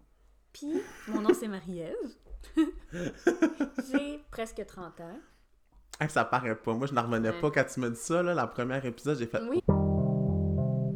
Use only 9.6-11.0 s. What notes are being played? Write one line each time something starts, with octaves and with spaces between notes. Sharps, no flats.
F2 D#3 G3
C3
F2
C3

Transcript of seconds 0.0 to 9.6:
Puis, mon nom c'est Marie-Ève. j'ai presque 30 ans. Hey, ça paraît pas. Moi, je n'en revenais Ouais. pas quand tu m'as dit ça, là. La première épisode, j'ai fait Oui.